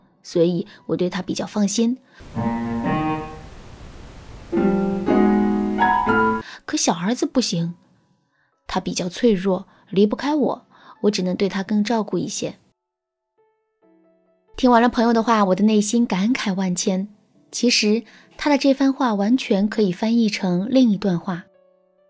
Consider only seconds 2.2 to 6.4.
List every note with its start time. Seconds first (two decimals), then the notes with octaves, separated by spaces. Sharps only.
2.37 A#2
2.83 D#3
4.52 F3 G3
5.06 F#3 G#3 B3 D#4 F#4 G#4
5.78 F#5 G#5 A#5 B5 G#6
6.06 A2 A4 B5 F6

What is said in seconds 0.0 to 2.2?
所以我对他比较放心。